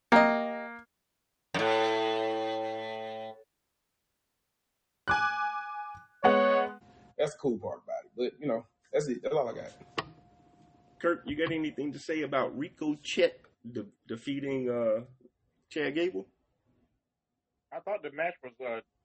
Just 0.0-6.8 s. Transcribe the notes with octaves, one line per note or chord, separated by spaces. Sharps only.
A#3 G4 D#5
F#2 A2
G#5 D6 F#6
G#3 B3 C#5 F#5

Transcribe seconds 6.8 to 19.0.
that's the cool part about it. But you know that's it. That's all I got. Kurt, you got anything to say about Ricochet de- defeating uh, Chad Gable? I thought the match was uh,